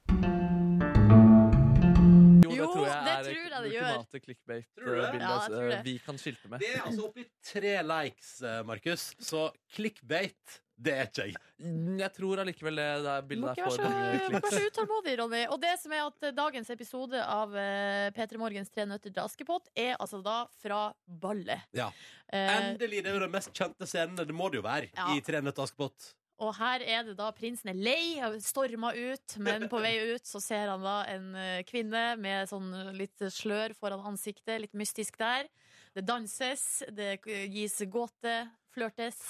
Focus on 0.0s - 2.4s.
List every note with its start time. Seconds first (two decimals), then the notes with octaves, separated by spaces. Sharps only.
0.09 F#3
0.23 F3
0.80 D3
0.95 G#2
1.10 A2
1.53 C#3
1.75 F#3
1.82 F3
1.95 F3